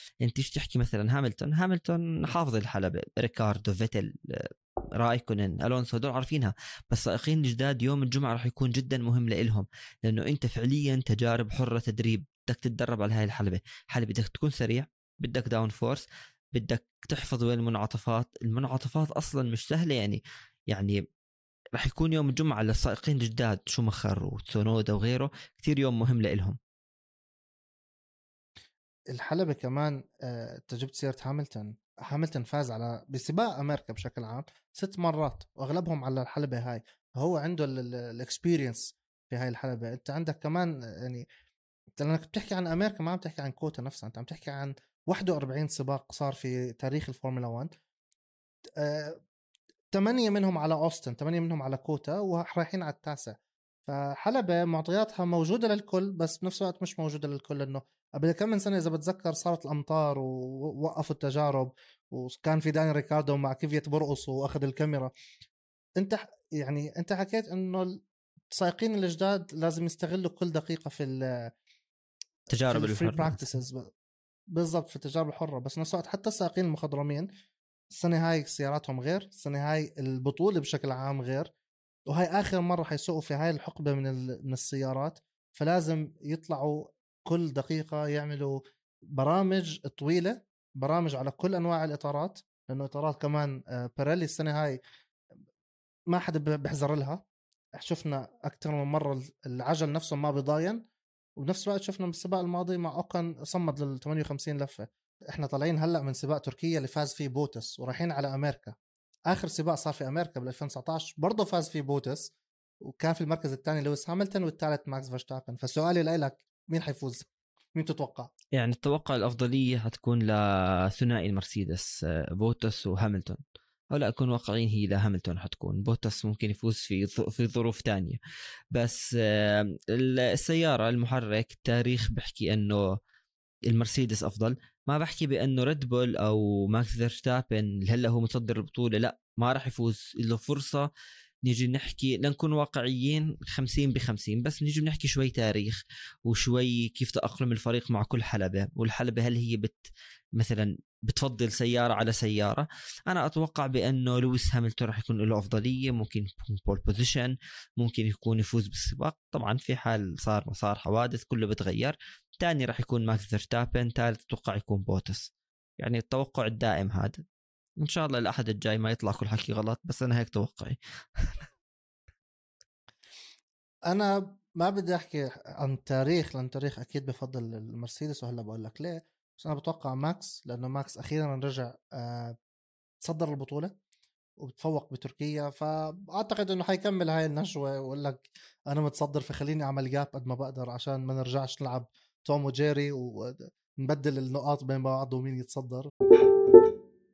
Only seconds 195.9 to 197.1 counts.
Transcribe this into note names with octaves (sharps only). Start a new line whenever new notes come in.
G4
A4
G4
G4
A4